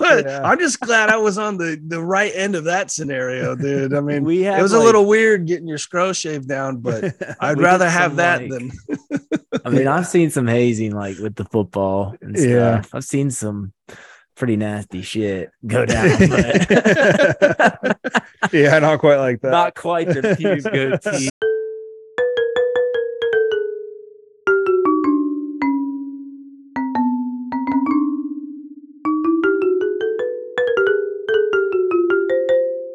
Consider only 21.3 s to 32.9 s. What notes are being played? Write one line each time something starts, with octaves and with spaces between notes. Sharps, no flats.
A4
B4
A#4
B4
B4
A#4
A#4
A4
G#4
G4
F#4
D#4
D4
C#4
C4
B3
C4
C#4
C4
D#4
D4
D#4
E4
G4
F#4
G#4
A4
B4
B4
A#4
G4
G#4
A4
G#4
G4
F#4
F4
G4
C5
C5